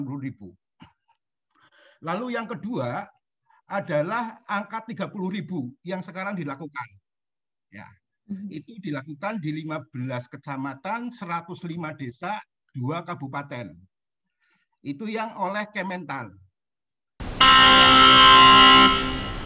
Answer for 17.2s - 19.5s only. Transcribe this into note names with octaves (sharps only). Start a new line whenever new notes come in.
G3 C4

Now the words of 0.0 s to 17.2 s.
ribu. Lalu yang kedua adalah angka 30 ribu yang sekarang dilakukan. Ya, hmm. itu dilakukan di 15 kecamatan, 105 desa, dua kabupaten. Itu yang oleh Kementan.